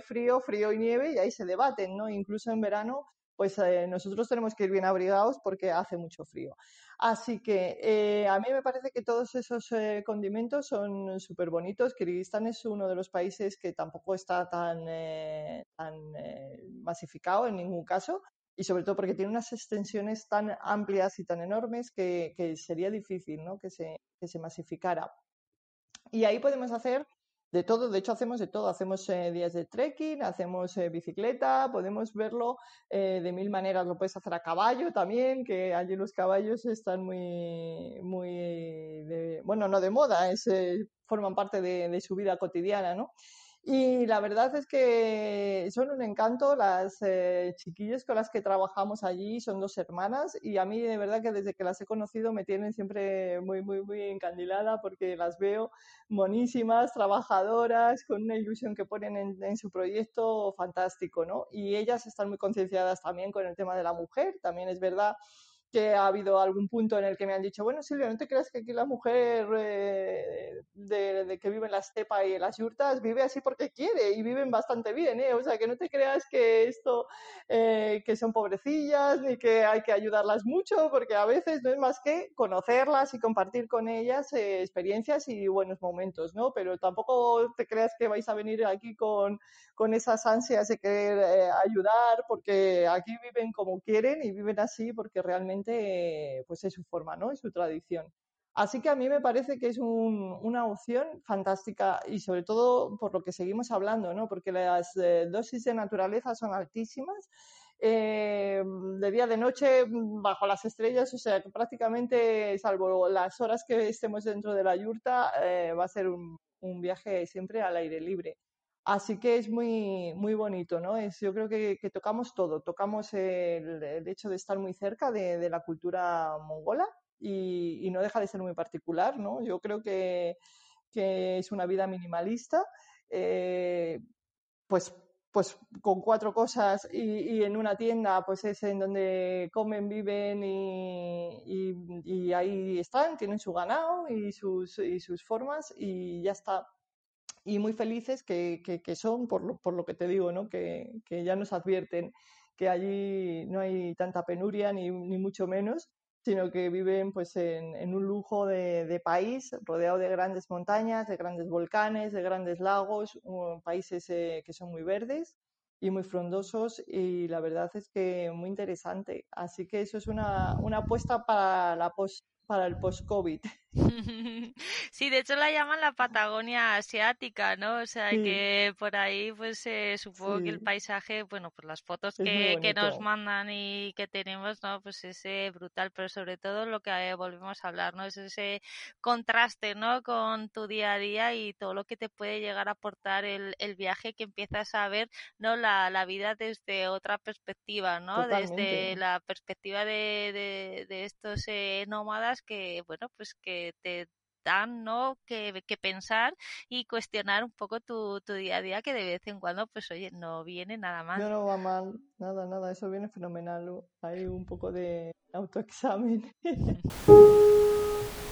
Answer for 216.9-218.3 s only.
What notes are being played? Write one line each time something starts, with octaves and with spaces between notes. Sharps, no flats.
G#4